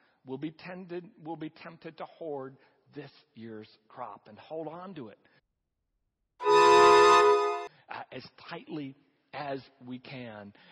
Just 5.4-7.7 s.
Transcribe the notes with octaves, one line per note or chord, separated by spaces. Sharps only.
F4 G#4 B4 A5 D#6